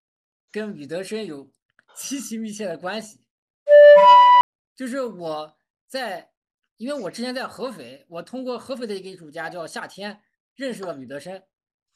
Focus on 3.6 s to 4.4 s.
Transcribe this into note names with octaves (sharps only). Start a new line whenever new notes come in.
D5
B5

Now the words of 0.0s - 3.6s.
跟吕德生有极其密切的关系。